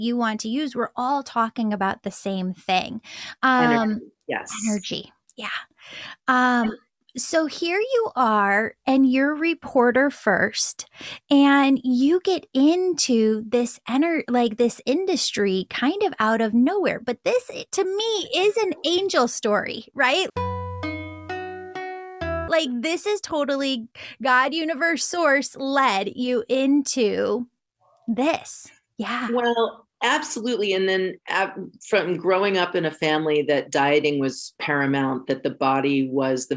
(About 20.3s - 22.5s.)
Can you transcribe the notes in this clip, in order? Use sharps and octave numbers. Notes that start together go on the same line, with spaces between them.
F#2 B4
D#4
F#4
F#4
E2 E4